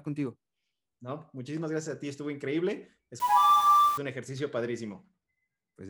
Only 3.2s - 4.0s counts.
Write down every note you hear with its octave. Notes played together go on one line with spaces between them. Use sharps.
B5
G#5
D6